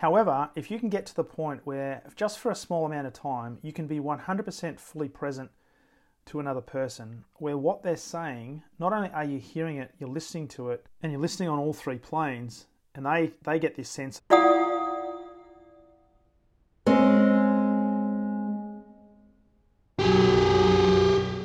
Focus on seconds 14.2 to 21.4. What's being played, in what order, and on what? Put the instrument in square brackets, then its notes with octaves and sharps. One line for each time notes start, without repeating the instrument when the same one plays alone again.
[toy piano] E4 F4 D5 F5 F#5 D#6
[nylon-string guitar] G#3 C4 C#4
[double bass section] B1 F#2 F#3 [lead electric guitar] G4 G#4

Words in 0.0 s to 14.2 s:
However, if you can get to the point where just for a small amount of time, you can be 100% fully present to another person, where what they're saying, not only are you hearing it, you're listening to it, and you're listening on all three planes, and they, they get this sense